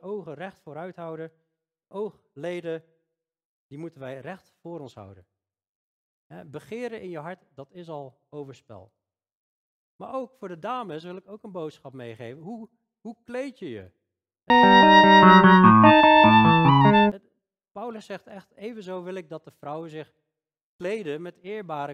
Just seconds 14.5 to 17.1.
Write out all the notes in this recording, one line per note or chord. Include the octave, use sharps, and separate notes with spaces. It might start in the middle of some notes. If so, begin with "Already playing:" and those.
Already playing: B3 A#5
G3
D#4
G3
F#3
F#3
A2
D#4 A5
D#4
A2
E3
C#3 B5
G#3 A#5
A5